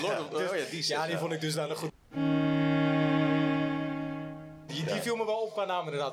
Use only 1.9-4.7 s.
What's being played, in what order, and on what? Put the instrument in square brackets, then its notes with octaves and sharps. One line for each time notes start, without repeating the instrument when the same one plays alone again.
[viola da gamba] D#3 C#4